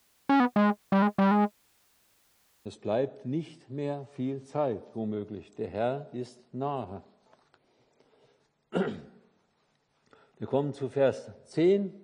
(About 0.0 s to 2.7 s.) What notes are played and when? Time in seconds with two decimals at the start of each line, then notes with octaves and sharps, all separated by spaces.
0.29 C#4
0.40 B3
0.56 G#3
0.92 G3
1.02 G#3
1.18 G3
1.31 G#3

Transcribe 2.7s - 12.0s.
Es bleibt nicht mehr viel Zeit, womöglich. Der Herr ist nahe. Wir kommen zu Vers 10